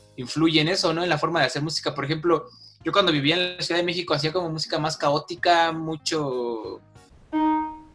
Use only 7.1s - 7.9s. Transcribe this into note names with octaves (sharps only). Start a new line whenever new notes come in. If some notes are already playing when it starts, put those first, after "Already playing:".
D#4